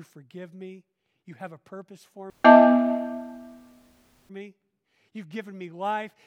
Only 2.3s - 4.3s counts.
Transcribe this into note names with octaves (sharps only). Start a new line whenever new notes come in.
B3 E4 D#5 E5 A5 D6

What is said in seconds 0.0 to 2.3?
forgive me. You have a purpose for